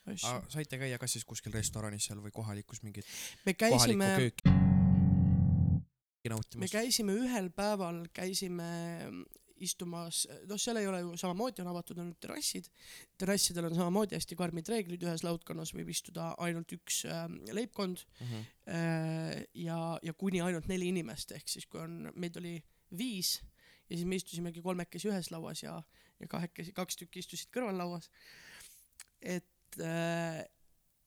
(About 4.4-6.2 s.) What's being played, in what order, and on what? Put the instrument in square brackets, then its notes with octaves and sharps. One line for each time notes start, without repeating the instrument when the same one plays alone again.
[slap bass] E1 F#2 C#3 F#3